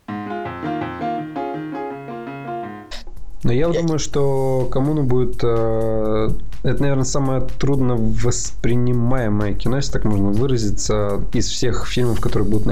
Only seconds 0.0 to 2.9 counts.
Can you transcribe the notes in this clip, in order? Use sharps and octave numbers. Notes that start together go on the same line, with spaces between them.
G#2
G#3 F4
F2
D#3 A#3 F4
F2
D#3 A#3 F4
D#3
C#4 F4 G#4
D#3
C#4 F4 G#4
C#3
A#3 F4
C#3
A#3 F4
G#2